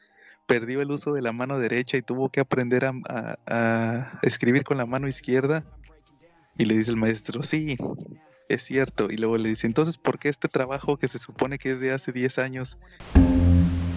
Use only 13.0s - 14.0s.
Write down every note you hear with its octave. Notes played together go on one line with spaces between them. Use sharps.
F2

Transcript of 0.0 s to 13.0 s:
perdió el uso de la mano derecha y tuvo que aprender a, escribir con la mano izquierda? Y le dice el maestro, sí, es cierto. Y luego le dice, entonces, ¿por qué este trabajo que se supone que es de hace 10 años